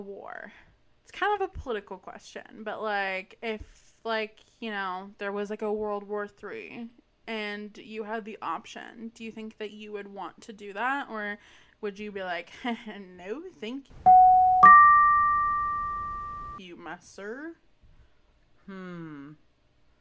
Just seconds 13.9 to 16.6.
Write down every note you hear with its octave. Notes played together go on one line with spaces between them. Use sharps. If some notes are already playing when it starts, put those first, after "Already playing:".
F#5
D6 A#6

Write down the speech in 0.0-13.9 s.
war? It's kind of a political question, but like if like, you know, there was like a World War 3 and you had the option, do you think that you would want to do that or would you be like, "No, thank